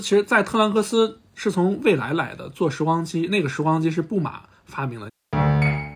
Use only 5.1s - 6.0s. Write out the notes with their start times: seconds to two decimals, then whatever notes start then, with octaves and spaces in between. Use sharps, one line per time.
5.33 D2
5.62 C#7